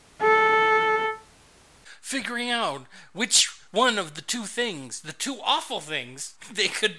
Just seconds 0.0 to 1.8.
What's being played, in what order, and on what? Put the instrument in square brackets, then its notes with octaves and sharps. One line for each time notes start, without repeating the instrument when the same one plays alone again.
[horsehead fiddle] A4